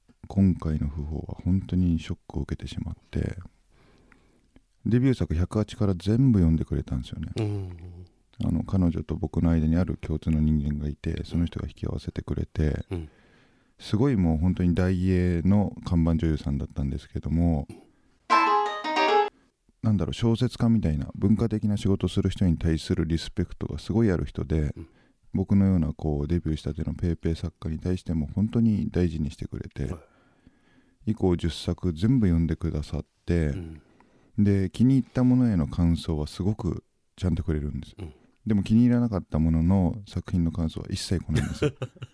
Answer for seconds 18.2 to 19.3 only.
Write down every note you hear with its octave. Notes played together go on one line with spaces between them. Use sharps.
E4 C5 E5 A5
G#4
D#5
D#4
D#4 G4 C#5
G#4 A4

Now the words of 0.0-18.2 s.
今回の訃報は本当にショックを受けてしまって デビュー作108から全部読んでくれたんですよね。うんあの彼女と僕の間にある共通の人間がいてその人が引き合わせてくれてうん。すごいもう本当に大英の看板女優さんだったんですけども